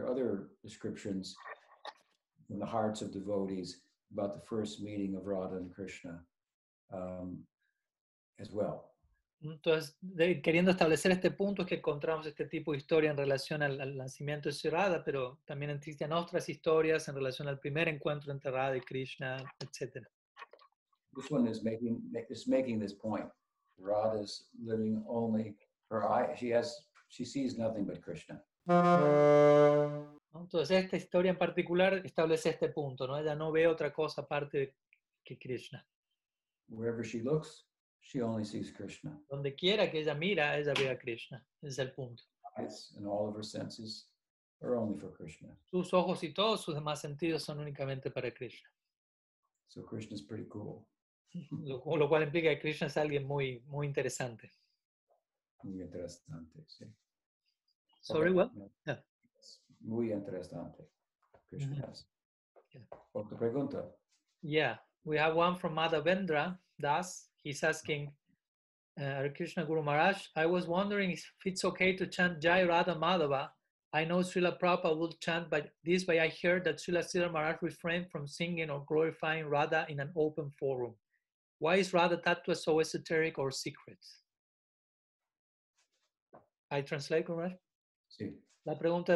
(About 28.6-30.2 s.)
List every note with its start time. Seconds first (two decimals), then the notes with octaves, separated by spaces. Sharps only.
28.69 F3
28.82 F3
28.97 D3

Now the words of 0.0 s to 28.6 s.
are other descriptions in the hearts of devotees about the first meeting of Radha and Krishna um, as well. Entonces, de- queriendo establecer este punto es que encontramos este tipo de historia en relación al, al nacimiento de Radha, pero también existen otras historias en relación al primer encuentro entre Radha y Krishna, etc. This one is making is making this point. Radha's living only her eye. She has she sees nothing but Krishna.